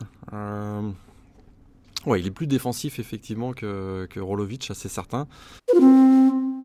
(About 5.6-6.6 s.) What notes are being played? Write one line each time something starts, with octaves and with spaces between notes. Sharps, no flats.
B4
F4
C4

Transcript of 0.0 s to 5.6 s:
Euh, Ouais, il est plus défensif effectivement que, que Rolovic, c'est certain.